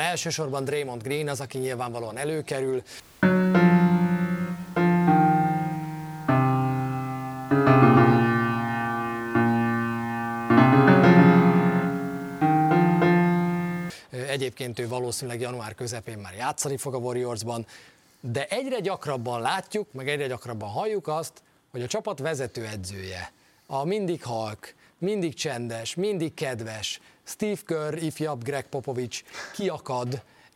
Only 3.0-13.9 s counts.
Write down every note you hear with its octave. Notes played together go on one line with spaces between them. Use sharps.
F#3
F3
F3
D#3
C3
C#3
C3
A#2
A#2
A#2
A#2
C3
C#3
F#3
F3
C#3
D#3
F3
F3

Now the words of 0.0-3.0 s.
Elsősorban Draymond Green az, aki nyilvánvalóan előkerül,